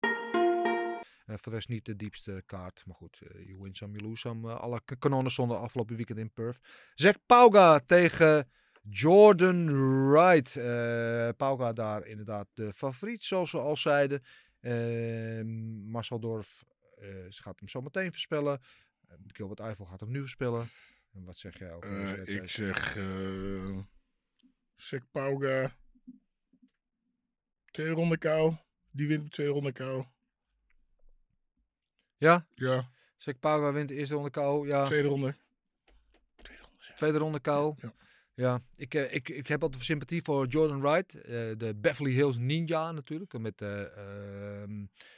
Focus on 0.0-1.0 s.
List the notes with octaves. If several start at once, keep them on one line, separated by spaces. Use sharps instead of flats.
A#4
F4
A#4